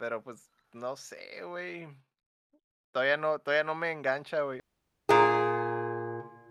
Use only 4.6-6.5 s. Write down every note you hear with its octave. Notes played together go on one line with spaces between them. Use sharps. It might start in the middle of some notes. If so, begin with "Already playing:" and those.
A#2 G#4